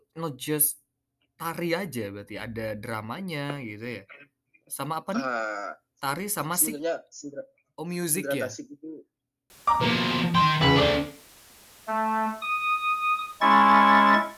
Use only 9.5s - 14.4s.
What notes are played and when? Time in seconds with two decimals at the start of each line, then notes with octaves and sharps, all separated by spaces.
9.67 A#5 D6
9.81 B2 F3 A#3
10.35 D#3 G5 C6
10.61 C#2 E3 B4
10.76 D2 D4 C5 D5 D6
11.88 A3
12.42 D#6
13.41 G#3 C#4 E4 C#6 A6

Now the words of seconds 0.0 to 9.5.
not just tari aja berarti, ada dramanya gitu ya? Sama apa nih? Ah, Tari sama Sindra oh music ya? Tasik itu